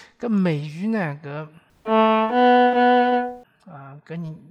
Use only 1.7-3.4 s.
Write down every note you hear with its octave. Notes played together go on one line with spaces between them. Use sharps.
A3
B3
B3